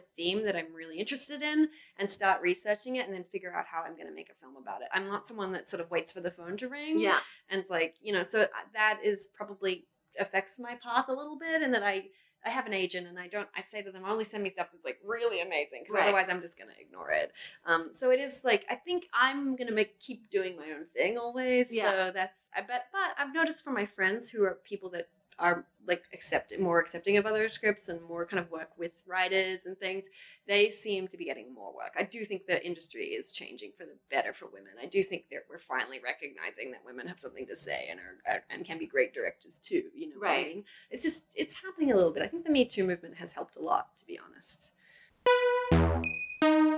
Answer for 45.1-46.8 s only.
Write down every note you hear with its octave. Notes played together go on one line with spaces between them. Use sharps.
B4
E2
D#7
D#4